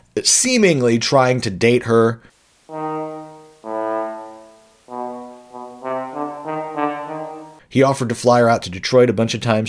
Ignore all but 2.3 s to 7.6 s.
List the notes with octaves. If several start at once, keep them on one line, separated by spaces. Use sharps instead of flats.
D#3
A2
B2
B2
C3
D3
D#3
D3
D#3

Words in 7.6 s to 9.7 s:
He offered to fly her out to Detroit a bunch of times.